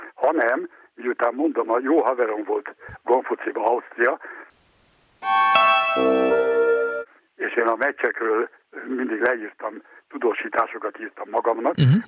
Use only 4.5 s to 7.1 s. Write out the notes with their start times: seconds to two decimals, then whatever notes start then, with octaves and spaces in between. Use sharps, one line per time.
5.24 G5 A5 C#6
5.55 E5
5.96 C2 D5
6.30 A#4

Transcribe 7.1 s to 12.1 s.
és én a meccsekről mindig leírtam, tudósításokat írtam magamnak, uh-huh.